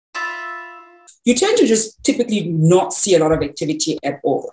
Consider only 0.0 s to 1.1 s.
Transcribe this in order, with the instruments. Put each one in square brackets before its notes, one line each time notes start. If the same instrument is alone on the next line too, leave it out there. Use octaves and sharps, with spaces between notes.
[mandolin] F4 E5 B5